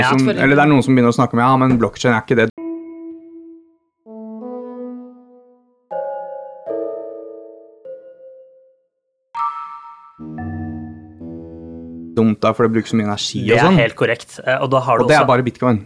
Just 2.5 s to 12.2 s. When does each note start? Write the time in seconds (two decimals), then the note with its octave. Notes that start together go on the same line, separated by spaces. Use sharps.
2.58 E4
4.07 A3
4.41 B3
5.91 C5 C#5 D#5 G#5
6.66 E4 A4 A#4 C#5 D5 E5
7.85 C5
9.35 A#5 D6 E6
10.19 D#2
10.38 F#2
11.20 E2